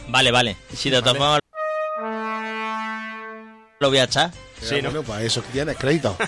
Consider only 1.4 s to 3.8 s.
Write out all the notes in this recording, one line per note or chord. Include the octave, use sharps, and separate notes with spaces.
D#5
A3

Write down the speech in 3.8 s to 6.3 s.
lo voy a echar. Sí, ¿no? bueno, para eso tienes crédito.